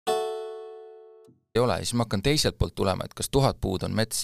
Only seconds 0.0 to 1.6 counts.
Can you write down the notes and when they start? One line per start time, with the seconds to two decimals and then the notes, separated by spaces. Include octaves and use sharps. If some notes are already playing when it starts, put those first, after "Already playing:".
0.07 F#4 A4 E5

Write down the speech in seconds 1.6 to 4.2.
ei ole, siis ma hakkan teiselt poolt tulema, et kas tuhat puud on mets,